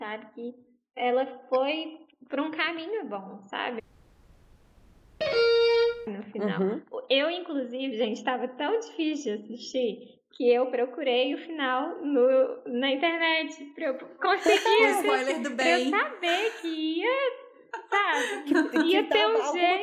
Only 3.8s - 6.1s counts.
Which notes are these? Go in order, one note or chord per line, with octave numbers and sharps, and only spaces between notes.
D#5
C#5
A#4